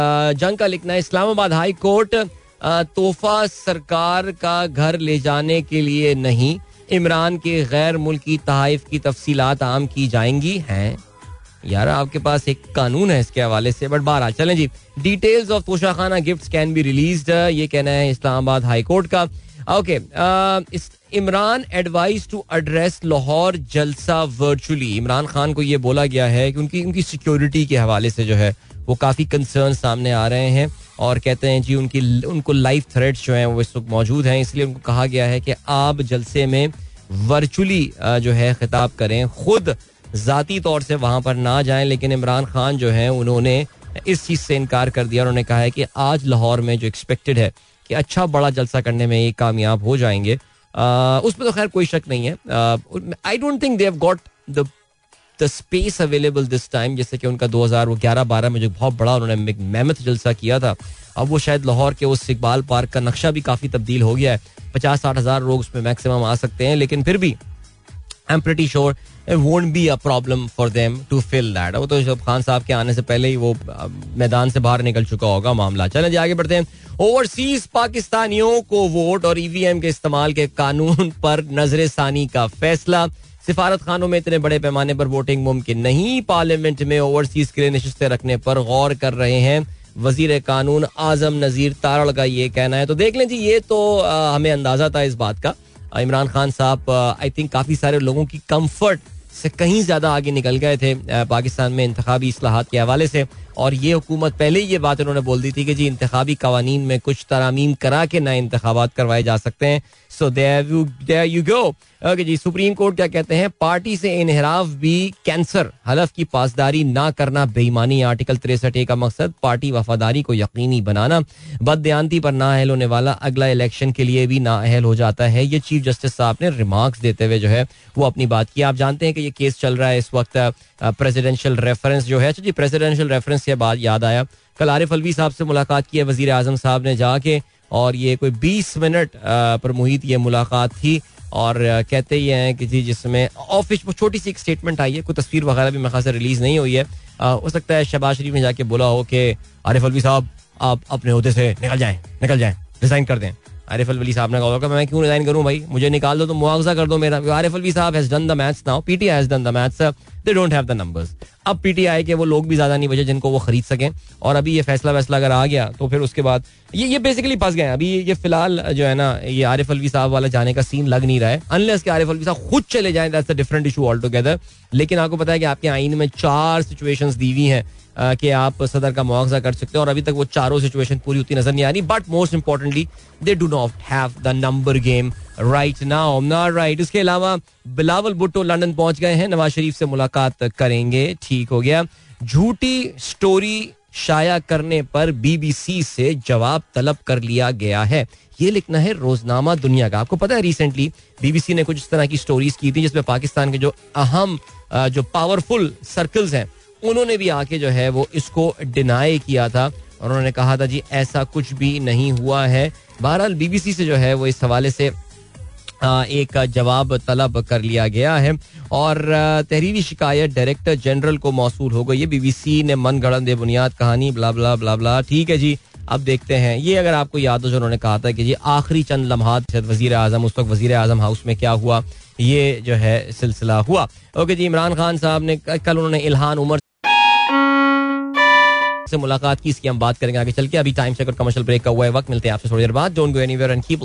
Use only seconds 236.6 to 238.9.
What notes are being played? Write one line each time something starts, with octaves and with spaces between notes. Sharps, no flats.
G#5 A#5
C#4
D5 B5